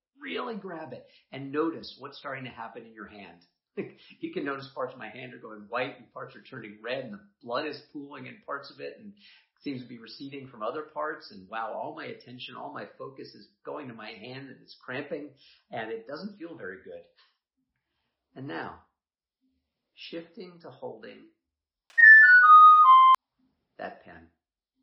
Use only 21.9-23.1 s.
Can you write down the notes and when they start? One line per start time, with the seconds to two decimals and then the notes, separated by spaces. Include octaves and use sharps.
21.98 A#6
22.03 A6
22.23 F#6
22.43 D#6
22.84 C6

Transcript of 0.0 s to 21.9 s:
Really grab it and notice what's starting to happen in your hand. you can notice parts of my hand are going white and parts are turning red and the blood is pooling in parts of it and seems to be receding from other parts. And wow, all my attention, all my focus is going to my hand and it's cramping and it doesn't feel very good. And now, shifting to holding